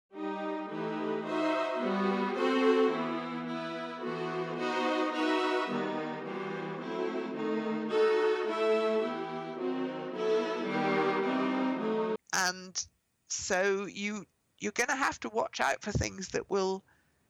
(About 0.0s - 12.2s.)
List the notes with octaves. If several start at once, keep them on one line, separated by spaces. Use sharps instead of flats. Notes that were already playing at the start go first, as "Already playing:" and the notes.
G3 D#4 G4
E3 A3 D#4 G4 B4
D#4 F#4 C5 E5
G3 B3 F#4
C4 F#4 A4 C5
E3 B3 E4
B3 E4 B4
E3 B3 F#4 A4 C5
B3 D#4 F#4 C5 D#5
D#4 F#4 B4 E5
D#3 G3 B3 D#4
E3 G3 B3 F#4 C5
F#3 A3 C4 E4
D#3 A3 D#4
D#4 F#4 A4
A3 E4 A4 E5
E3 B3 E4 G4
D#3 F#3 C4 F#4
F#3 B3 E4 A4
D#3 G3 B3 E4 G4
E3 G3 C4 D#4
F#3 A3 D#4